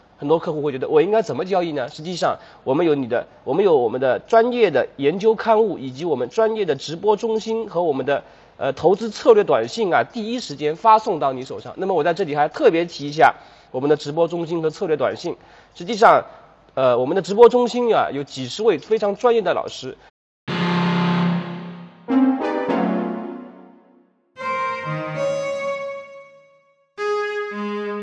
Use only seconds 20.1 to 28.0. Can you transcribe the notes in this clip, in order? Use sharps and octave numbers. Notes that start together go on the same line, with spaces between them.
F3 G#3
A#3 C4 C#4
D#4 G4 G#4 B4 D5
F#3 A3 B3 C#4 F4
A#4 C5
D#3
C#5
G#4
G#3